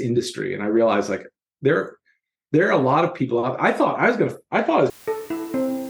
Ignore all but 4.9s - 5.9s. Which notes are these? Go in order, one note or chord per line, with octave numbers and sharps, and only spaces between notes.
A4
E4
C4